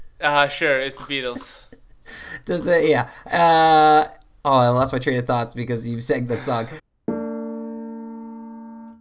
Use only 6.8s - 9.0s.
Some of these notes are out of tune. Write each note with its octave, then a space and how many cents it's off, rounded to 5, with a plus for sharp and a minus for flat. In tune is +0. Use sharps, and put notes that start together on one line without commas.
A#3 -45 D4 +0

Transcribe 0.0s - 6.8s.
Uh, sure, it's the Beatles. Does the yeah? Uh, oh, I lost my train of thoughts because you sang that song.